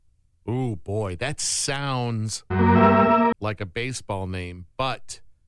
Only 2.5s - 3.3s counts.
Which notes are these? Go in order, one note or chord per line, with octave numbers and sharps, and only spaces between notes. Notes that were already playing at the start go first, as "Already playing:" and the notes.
Already playing: F#2
A#3
G2 E5
A#3
A#3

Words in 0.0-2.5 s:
Ooh, boy, that sounds